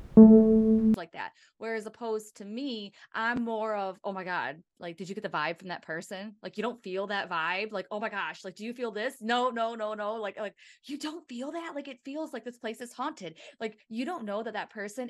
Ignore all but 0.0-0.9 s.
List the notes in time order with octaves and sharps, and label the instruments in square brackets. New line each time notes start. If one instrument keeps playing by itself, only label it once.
[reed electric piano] A3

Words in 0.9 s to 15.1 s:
like that. Whereas opposed to me, I'm more of, oh my God, like, did you get the vibe from that person? Like, you don't feel that vibe. Like, oh my gosh, like, do you feel this? No, no, no, no. Like, like you don't feel that. Like, it feels like this place is haunted like you don't know that that person